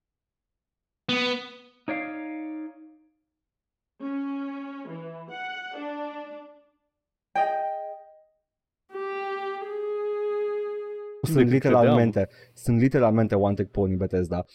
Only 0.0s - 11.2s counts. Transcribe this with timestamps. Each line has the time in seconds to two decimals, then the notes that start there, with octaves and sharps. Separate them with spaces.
1.09 B3
1.88 D#4 C#5 D5 F5
4.02 C#4
4.88 E3
5.31 F#5
5.76 D4
7.35 G#4 D#5 G5
8.92 G4
9.68 G#4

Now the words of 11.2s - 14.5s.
sunt decât credeam. literalmente, sunt literalmente One Trick Pony Bethesda.